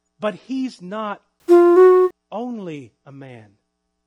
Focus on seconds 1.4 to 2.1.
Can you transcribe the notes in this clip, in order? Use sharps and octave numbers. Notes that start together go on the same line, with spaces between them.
F4
F#4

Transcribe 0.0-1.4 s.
but he's not